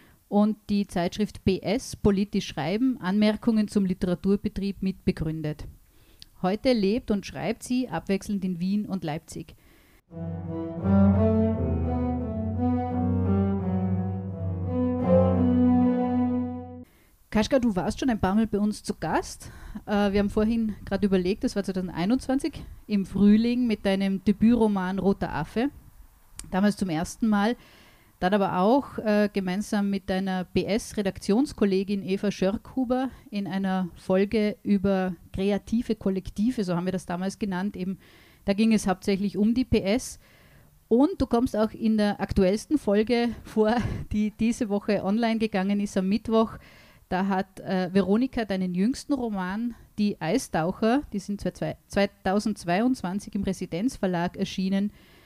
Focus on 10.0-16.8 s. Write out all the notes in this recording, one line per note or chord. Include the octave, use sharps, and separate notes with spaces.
F#2 E3
E3
F#2 G3
A3
E2 C3
B3
F#2 A3
B3
F#2
G3
G2 F#3
F#3
F#2 E3
B3
F#2 C4
B3
F#2